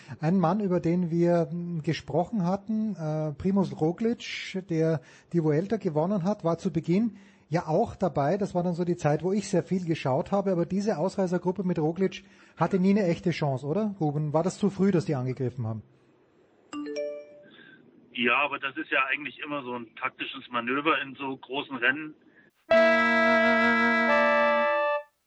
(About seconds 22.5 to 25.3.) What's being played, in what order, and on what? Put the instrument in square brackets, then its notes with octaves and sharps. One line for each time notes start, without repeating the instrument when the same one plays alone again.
[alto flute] A#3 [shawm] E4 [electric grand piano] E5
[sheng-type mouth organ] D5 A5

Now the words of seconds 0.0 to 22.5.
Ein Mann, über den wir m, gesprochen hatten, äh, Primus Roglic, der die Vuelta gewonnen hat, war zu Beginn ja auch dabei. Das war dann so die Zeit, wo ich sehr viel geschaut habe. Aber diese Ausreißergruppe mit Roglic hatte nie eine echte Chance, oder? Ruben, war das zu früh, dass die angegriffen haben? Ja, aber das ist ja eigentlich immer so ein taktisches Manöver in so großen Rennen,